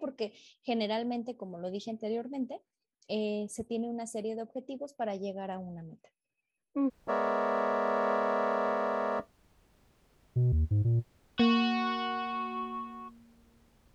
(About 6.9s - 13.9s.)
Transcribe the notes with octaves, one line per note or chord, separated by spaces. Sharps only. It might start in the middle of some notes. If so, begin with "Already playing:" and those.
G#3 B3 A#4 C#5 D5 E5
B2
D#2
G#2
A#2
A#3 F#4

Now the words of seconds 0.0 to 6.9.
Porque generalmente, como lo dije anteriormente, eh, se tiene una serie de objetivos para llegar a una meta.